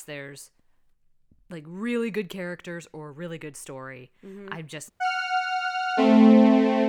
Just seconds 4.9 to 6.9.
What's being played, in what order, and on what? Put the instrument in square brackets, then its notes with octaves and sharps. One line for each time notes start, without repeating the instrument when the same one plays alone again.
[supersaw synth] F#5 F6
A3 C4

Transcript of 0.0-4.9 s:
there's like really good characters or really good story. I'm just